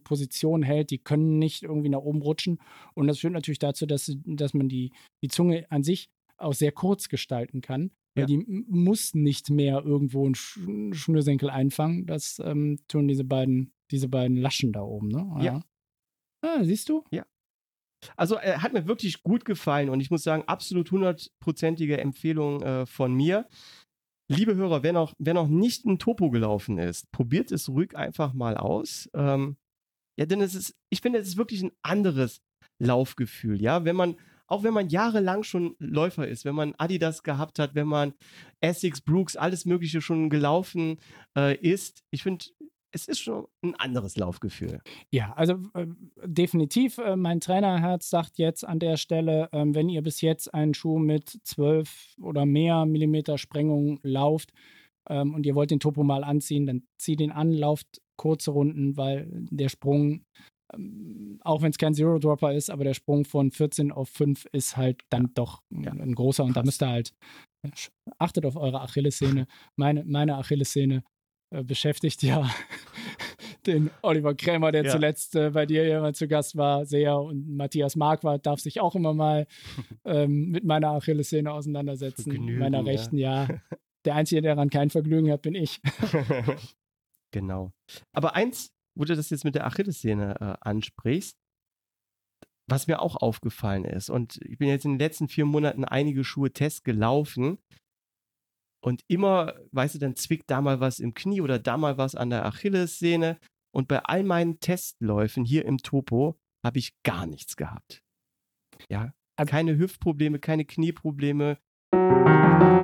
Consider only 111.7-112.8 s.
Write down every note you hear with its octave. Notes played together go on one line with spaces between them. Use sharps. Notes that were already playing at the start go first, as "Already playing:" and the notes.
F#3
C3
D#3
F2
F#3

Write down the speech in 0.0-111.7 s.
Position hält. Die können nicht irgendwie nach oben rutschen. Und das führt natürlich dazu, dass, dass man die, die Zunge an sich auch sehr kurz gestalten kann. Weil ja. die muss nicht mehr irgendwo einen Schnürsenkel einfangen. Das ähm, tun diese beiden, diese beiden Laschen da oben, ne? Ja. ja. Ah, siehst du? Ja. Also er hat mir wirklich gut gefallen und ich muss sagen, absolut hundertprozentige Empfehlung äh, von mir. Liebe Hörer, wer noch, wer noch nicht ein Topo gelaufen ist, probiert es ruhig einfach mal aus. Ähm, ja, denn es ist, ich finde, es ist wirklich ein anderes Laufgefühl. Ja, wenn man, auch wenn man jahrelang schon Läufer ist, wenn man Adidas gehabt hat, wenn man Essex, Brooks, alles Mögliche schon gelaufen äh, ist, ich finde, es ist schon ein anderes Laufgefühl. Ja, also äh, definitiv. Äh, mein Trainerherz sagt jetzt an der Stelle, äh, wenn ihr bis jetzt einen Schuh mit 12 oder mehr Millimeter Sprengung lauft ähm, und ihr wollt den Topo mal anziehen, dann zieht ihn an, lauft kurze Runden, weil der Sprung, ähm, auch wenn es kein Zero-Dropper ist, aber der Sprung von 14 auf 5 ist halt dann ja. doch ja. ein großer und da müsst ihr halt achtet auf eure Achillessehne. Meine, meine Achillessehne beschäftigt ja den Oliver Krämer, der ja. zuletzt äh, bei dir ja mal zu Gast war, sehr und Matthias Marquardt darf sich auch immer mal ähm, mit meiner Achillessehne auseinandersetzen, Vergnügen, meiner rechten, ja. Der Einzige, der daran kein Vergnügen hat, bin ich. genau. Aber eins, wo du das jetzt mit der Achillessehne äh, ansprichst, was mir auch aufgefallen ist, und ich bin jetzt in den letzten vier Monaten einige Schuhe Test gelaufen. Und immer, weißt du, dann zwickt da mal was im Knie oder da mal was an der Achillessehne. Und bei all meinen Testläufen hier im Topo habe ich gar nichts gehabt. Ja, keine Hüftprobleme, keine Knieprobleme,